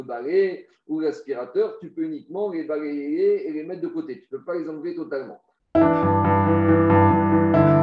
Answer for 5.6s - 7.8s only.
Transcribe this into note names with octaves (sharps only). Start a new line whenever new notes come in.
E4
E3 D4
G2
G2
E3
E3
G2
G2
E3
D3 E4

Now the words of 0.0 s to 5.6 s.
balai ou l'aspirateur, tu peux uniquement les balayer et les mettre de côté. Tu ne peux pas les enlever totalement.